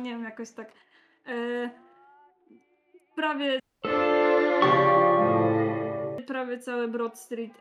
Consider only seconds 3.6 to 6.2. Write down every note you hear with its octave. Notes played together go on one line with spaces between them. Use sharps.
D4 F4 A4 C5
C#3 F3 G4 D5 C#6
A2